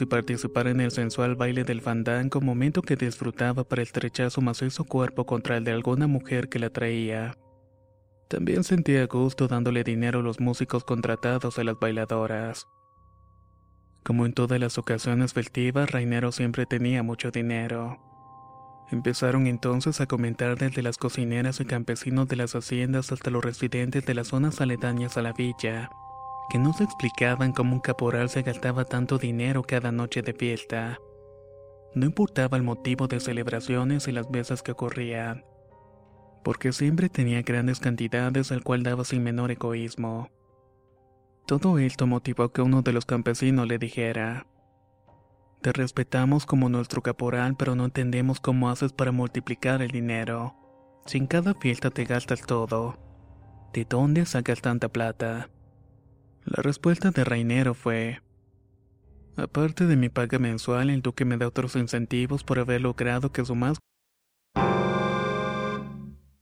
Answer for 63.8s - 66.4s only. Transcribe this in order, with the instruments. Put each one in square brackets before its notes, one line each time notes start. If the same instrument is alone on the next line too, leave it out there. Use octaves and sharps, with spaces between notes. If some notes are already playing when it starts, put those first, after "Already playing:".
[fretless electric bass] C#2 F#3 [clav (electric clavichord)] G2 A#2 [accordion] G#3 C5 D6